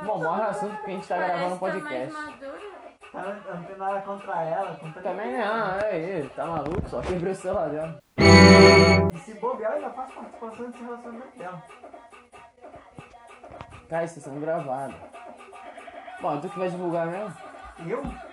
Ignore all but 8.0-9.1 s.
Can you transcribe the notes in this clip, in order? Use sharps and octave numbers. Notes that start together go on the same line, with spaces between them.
F#2 E3 G3 C#7